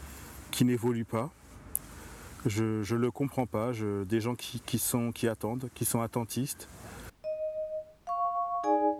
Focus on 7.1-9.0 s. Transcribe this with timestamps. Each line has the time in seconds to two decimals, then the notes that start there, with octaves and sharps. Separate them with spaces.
7.24 D#5
8.07 F5 C#6
8.63 D#4 G#4 D5 G#5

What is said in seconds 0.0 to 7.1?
qui n'évoluent pas, je ne le comprends pas. des gens qui, sont, qui attendent, qui sont attentistes,